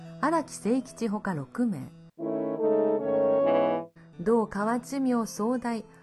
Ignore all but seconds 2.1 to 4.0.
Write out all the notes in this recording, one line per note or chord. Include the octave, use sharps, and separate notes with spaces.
D#3 A3 C#4 E4
C#3 G#3 A3 D#4 A4
G#2 D#3 A3 C#4 C#5
G#2 E3 B3 D#4